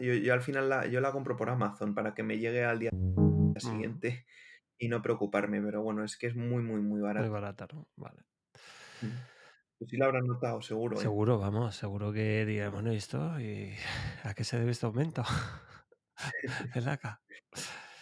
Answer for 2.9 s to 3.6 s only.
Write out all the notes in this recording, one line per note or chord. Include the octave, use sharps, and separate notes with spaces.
F#2
D#3 G#3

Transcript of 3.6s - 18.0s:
mm. siguiente y no preocuparme, pero bueno, es que es muy, muy, muy barata. Muy barata, ¿no? Vale. Mm. Pues sí la habrán notado, seguro. ¿eh? Seguro, vamos, seguro que digan, bueno, ¿y esto? ¿Y ¿A qué se debe este aumento? es acá.